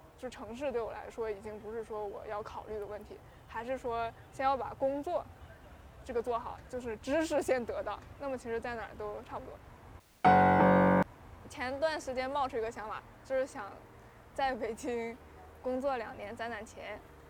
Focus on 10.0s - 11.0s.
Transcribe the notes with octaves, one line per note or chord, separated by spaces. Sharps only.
F#1 F#5
F#1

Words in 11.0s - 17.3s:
前段时间冒出一个想法，就是想在北京工作两年攒攒钱，